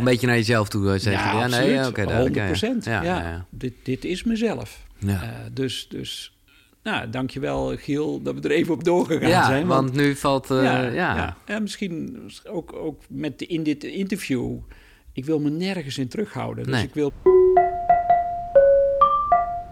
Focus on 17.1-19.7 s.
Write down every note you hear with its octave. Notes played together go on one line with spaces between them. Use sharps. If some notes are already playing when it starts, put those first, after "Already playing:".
F#4
F5
F5
F5
C#5
D6
F5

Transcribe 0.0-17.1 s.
een beetje naar jezelf toe eh, zeggen. ja, Ja, nee, ja, oké, duidelijk, 100%. Ja, Ja. Dit, dit is mezelf. Eh, dus, dus nou, dankjewel Giel dat we er even op doorgegaan Ja, zijn. want nu valt... eh, ja, ja, ja. Ja, misschien ook, ook met de, in dit interview... Ik wil me nergens in terughouden. Dus Nee. ik wil